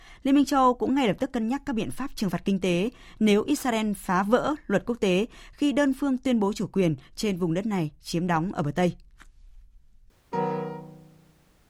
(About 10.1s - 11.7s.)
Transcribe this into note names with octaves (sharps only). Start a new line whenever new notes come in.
D#3 F#3 B3 A#4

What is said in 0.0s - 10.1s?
Liên minh châu Âu cũng ngay lập tức cân nhắc các biện pháp trừng phạt kinh tế nếu Israel phá vỡ luật quốc tế khi đơn phương tuyên bố chủ quyền trên vùng đất này chiếm đóng ở bờ Tây.